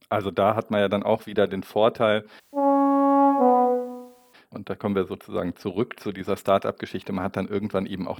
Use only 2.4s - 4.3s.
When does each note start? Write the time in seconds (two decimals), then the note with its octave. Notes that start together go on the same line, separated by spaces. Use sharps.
2.55 C#4
3.40 B3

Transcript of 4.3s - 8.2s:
und da kommen wir sozusagen zurück zu dieser Startup-Geschichte, man hat dann irgendwann eben auch